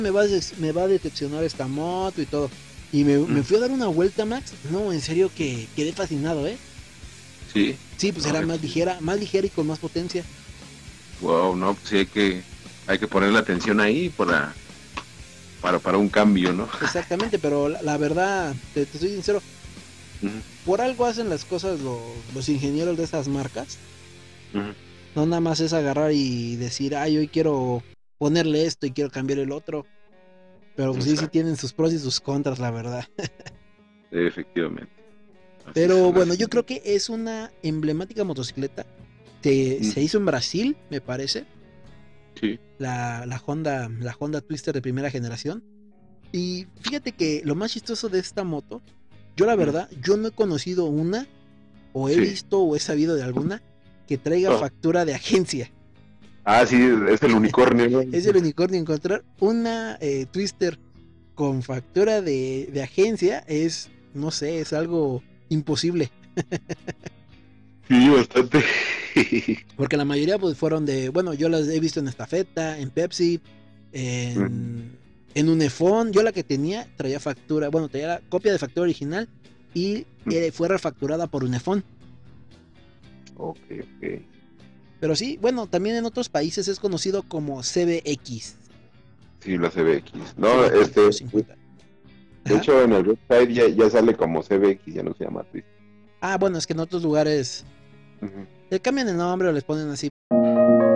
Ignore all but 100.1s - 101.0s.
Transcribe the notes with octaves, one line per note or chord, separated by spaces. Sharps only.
A#2 D#5
D#5
A#2
C#5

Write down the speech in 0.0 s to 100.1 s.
me va, a me va a decepcionar esta moto y todo. Y me, me, fui a dar una vuelta, Max. No, en serio que quedé fascinado, ¿eh? Sí. Sí, pues era más ligera, más ligera y con más potencia. Wow, no, pues sí hay que, hay que poner la atención ahí para, para, para un cambio, ¿no? Exactamente, pero la, verdad, te, soy sincero, por algo hacen las cosas los ingenieros de esas marcas. No nada más es agarrar y decir, ay, hoy quiero ponerle esto y quiero cambiar el otro. Pero pues sí, sí tienen sus pros y sus contras, la verdad. Efectivamente. Pero bueno, yo creo que es una emblemática motocicleta. que Se hizo en Brasil, me parece. Sí. La, la, Honda, la Honda Twister de primera generación. Y fíjate que lo más chistoso de esta moto, yo la verdad, yo no he conocido una, o he visto o he sabido de alguna, que traiga oh. factura de agencia. Ah, sí, es el unicornio. es el unicornio. Encontrar una eh, Twister con factura de, de, agencia es, no sé, es algo imposible. sí, bastante. Porque la mayoría pues fueron de, bueno, yo las he visto en Estafeta, en Pepsi, en, en Unifón. Yo la que tenía traía factura, bueno, traía la copia de factura original y eh, fue refacturada por Unifón. Ok, ok. Pero sí, bueno, también en otros países es conocido como CBX. Sí, la CBX. No, este. De hecho, en el website ya, sale como CBX, ya no se llama Twist. Ah, bueno, es que en otros lugares le cambian el nombre o les ponen así.